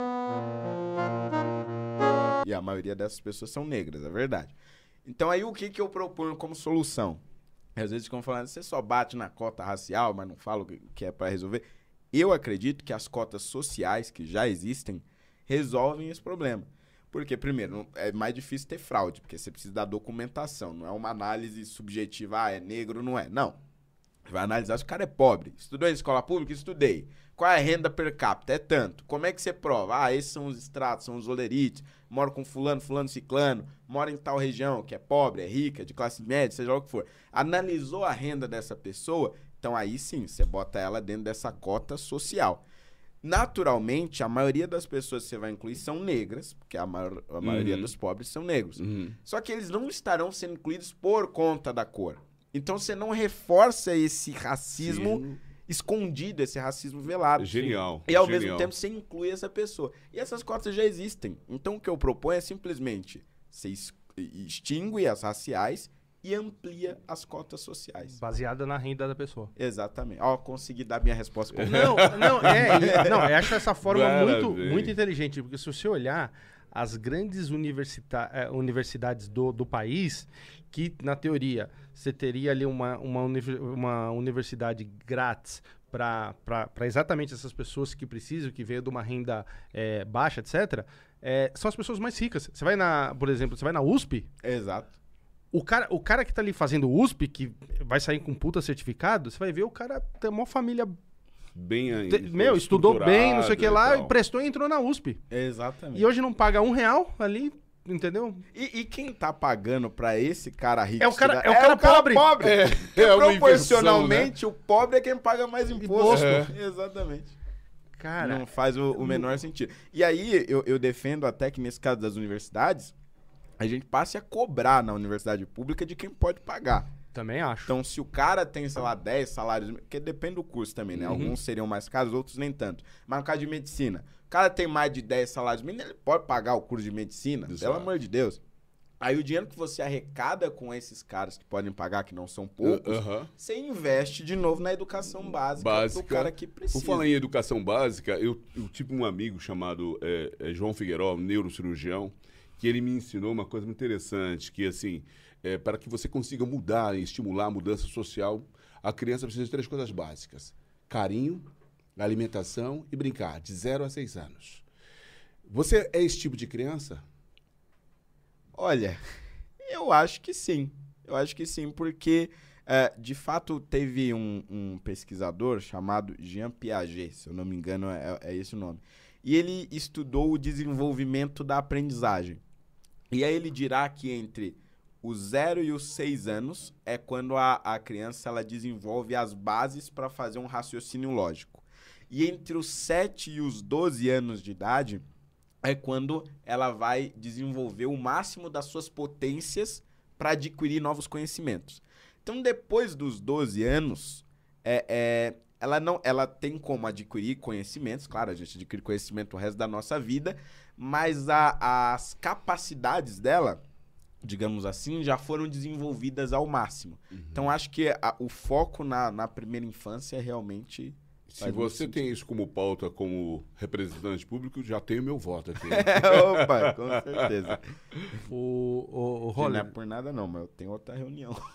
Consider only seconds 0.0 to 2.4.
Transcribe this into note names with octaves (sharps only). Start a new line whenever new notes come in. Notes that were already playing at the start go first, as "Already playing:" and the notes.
Already playing: B3
A#2
F3
A#2 F4
A#2 D#4
A#2
C#4 G#4